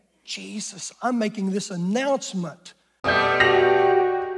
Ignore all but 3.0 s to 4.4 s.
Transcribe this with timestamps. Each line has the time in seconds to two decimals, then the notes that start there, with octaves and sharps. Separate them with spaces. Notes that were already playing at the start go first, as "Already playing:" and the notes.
3.04 B2 G3 A3 D#6 G6
3.40 F#4 G4 A#6 F7 F#7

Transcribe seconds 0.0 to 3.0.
Jesus, I'm making this announcement